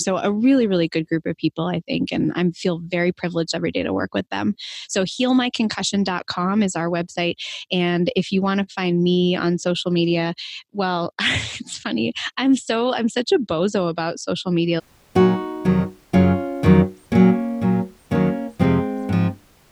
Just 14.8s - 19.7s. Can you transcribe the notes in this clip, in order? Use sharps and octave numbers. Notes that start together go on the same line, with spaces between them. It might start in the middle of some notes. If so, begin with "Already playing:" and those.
A#2 F#3 D#4 F#4
F2 C3 D#3 F#3
F#2 C#3 F#3 C#4 F4
F2 D#3 F#3
A#2 F#3 A#3 C#4
A#2 F#3
D#2 D#3 F#3 A#3 C#4
F2 C3 F3 G#3 C4
G#2 F3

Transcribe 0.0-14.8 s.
So, a really, really good group of people, I think. And I feel very privileged every day to work with them. So, healmyconcussion.com is our website. And and if you want to find me on social media, well, it's funny. I'm so I'm such a bozo about social media.